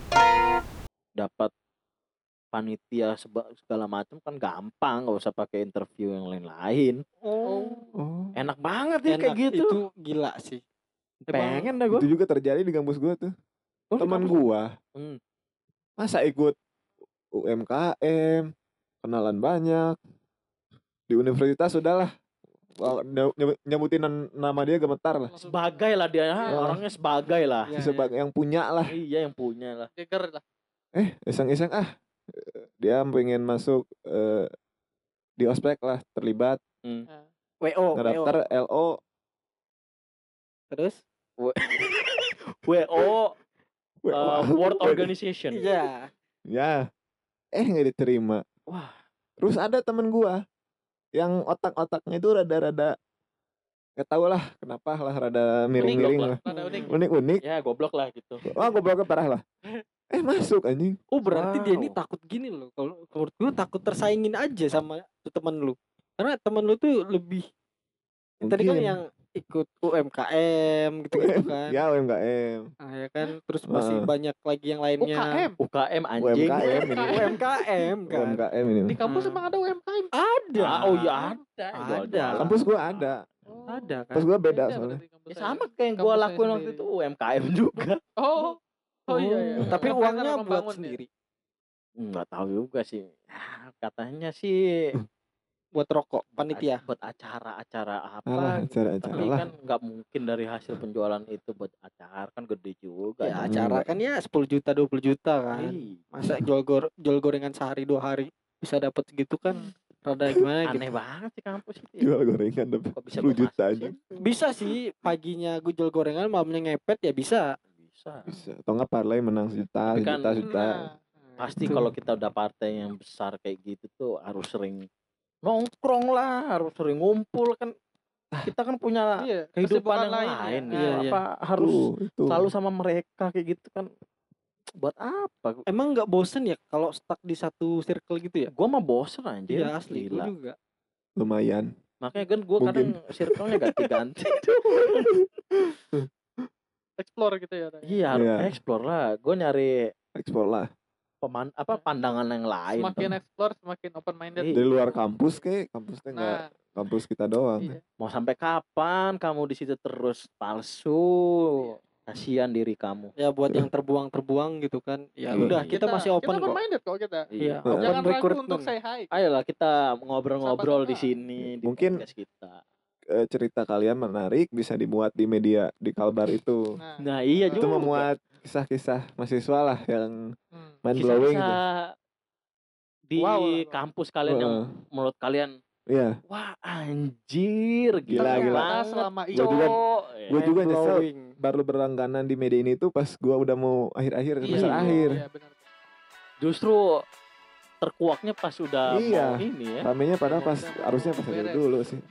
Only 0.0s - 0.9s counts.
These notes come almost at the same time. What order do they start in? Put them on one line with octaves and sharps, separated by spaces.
F4 A#4 B3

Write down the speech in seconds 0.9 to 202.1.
dapat panitia segala macam kan gampang nggak usah pakai interview yang lain-lain Oh. Oh. enak banget ya kayak Enak, gitu Itu gila sih. pengen dah gue Itu juga terjadi di kampus gua tuh. Teman gua Hmm. masa ikut UMKM, kenalan banyak. Di universitas sudahlah. Nyebutin nama dia gemetar lah. sebagai lah dia Oh. orangnya sebagai lah Iya, Sebagai yang punya lah. iya yang punya lah lah. Eh, iseng-iseng ah. Eh, Dia pengen masuk eh, di ospek lah, terlibat. Hmm. Nah, WO, WO. Ngedaftar LO. Terus? WO WO. uh, World Organization Iya. Ya. Eh, nggak diterima. wah Terus ada temen gua yang otak-otaknya itu rada-rada nggak tahu lah kenapa lah rada miring-miring lah. Unik-unik. ya goblok lah gitu Wah, gobloknya parah lah. Eh, masuk anjing. Oh berarti dia ini Wow. takut gini loh. Kalau menurut gue takut tersaingin aja sama tuh temen lu. Karena temen lu tuh lebih tadi kan Mungkin. yang ikut UMKM gitu-gitu kan. Ya, UMKM. Nah, ya kan terus masih Heeh. banyak lagi yang lainnya. UKM. UKM anjing UMKM ini. UMKM kan. UMKM ini. Di kampus Hmm. emang ada UMKM. Ada. Ah, oh iya ada Ada. Kampus gua ada. Oh. Ada kan. Kampus gua beda soalnya. berarti kampus ya sama kayak yang gua lakuin waktu itu UMKM juga Oh. Oh iya iya. Tapi Karena uangnya buat ya. sendiri. nggak tahu juga sih Ah, katanya sih Buat rokok panitia. buat acara-acara apa Alah, gitu. acara-acara tapi lah. kan nggak mungkin dari hasil penjualan itu buat acara kan gede juga Ya Hmm. acara kan ya 10 juta 20 juta kan. Ih, Masa jual gor jual gorengan sehari dua hari bisa dapat segitu kan rada gimana gitu. aneh banget sih kampus itu ya. Jual gorengan dapat bisa 10 juta aja. sih? Bisa sih paginya gue jual gorengan malamnya ngepet ya bisa. bisa Bisa. Atau enggak parlay menang sejuta, Tapi kan- sejuta, sejuta. Nah, pasti kalau kita udah partai yang besar kayak gitu tuh harus sering nongkrong lah harus sering ngumpul kan kita kan punya iya, kehidupan yang lain lain, ya. ya. Iya, iya. apa harus itu. selalu sama mereka kayak gitu kan buat apa Emang nggak bosen ya kalau stuck di satu circle gitu ya? gua mah bosen anjir Iya asli Gila. juga. lumayan. makanya kan gua kadang circle-nya ganti-ganti Explore gitu ya. Tanya. iya harus Iya. explore lah gua nyari Ekspor lah. Peman apa pandangan yang lain Semakin explore semakin open minded. Iya. Dari luar kampus ke kampusnya enggak Nah, kampus kita doang. iya. mau sampai kapan kamu di situ terus palsu kasihan diri kamu Ya buat yang terbuang-terbuang gitu kan. Ya Iya. udah kita, masih open kita open minded kok kita. Iya, open Jangan ragu untuk say hi. ayolah kita ngobrol-ngobrol di sini di Mungkin- podcast kita cerita kalian menarik bisa dimuat di media di Kalbar itu. Nah, nah iya itu juga memuat kisah-kisah mahasiswa lah yang hmm. mind blowing gitu. Di Wow, kampus kalian yang Heeh. menurut kalian Iya, wah anjir Gila, gila, gila. selama Gua itu juga-. Gue juga Mind nyesel blowing. baru berlangganan di media ini tuh pas gua udah mau akhir-akhir Iya, semester akhir. Iya, benar. justru terkuaknya pas udah Iya. mau ini ya Ramenya padahal pas harusnya pas dulu sih.